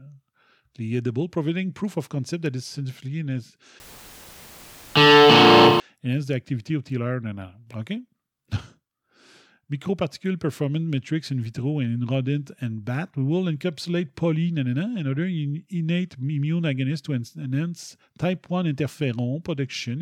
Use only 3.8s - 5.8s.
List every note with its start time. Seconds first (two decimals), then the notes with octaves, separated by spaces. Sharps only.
4.97 D3
5.29 A#2 D3